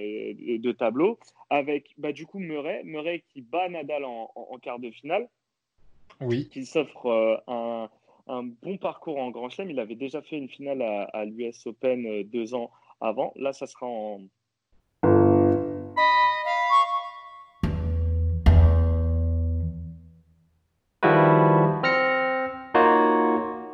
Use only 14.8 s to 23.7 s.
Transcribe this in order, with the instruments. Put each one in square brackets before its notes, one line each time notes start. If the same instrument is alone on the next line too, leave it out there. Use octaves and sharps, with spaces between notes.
[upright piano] G1
[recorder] D#5 [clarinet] B5
[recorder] F5 [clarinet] B5
[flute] C#6
[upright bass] E2
E2
[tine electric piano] D#3 F3 G3 E4 F#4 B4
C4 F6 A#6 C#7
A#3 D#4 F4 F#4 C#5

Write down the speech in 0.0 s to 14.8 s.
de tableau avec bah, du coup Murray, Murray qui bat Nadal en, en, en quart de finale, oui. qui s'offre un, un, bon parcours en Grand Chelem. Il avait déjà fait une finale à, à l'US Open deux ans avant. Là, ça sera en